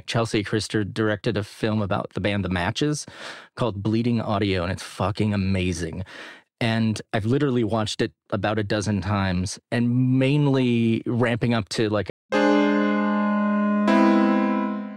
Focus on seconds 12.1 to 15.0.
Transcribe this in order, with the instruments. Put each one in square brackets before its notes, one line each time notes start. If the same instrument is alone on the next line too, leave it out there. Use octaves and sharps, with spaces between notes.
[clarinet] G#3 [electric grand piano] D4 G#4 C5
[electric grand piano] B3 C4 E4